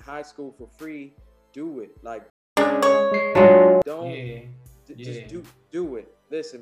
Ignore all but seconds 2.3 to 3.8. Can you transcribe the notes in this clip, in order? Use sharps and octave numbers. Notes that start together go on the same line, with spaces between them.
G#3 C#4 D4 G#4
C#5
G#3 C7
F#3 G#3 D4 F4 D#5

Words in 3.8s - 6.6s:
don't yeah. D- yeah. just do do it. Listen,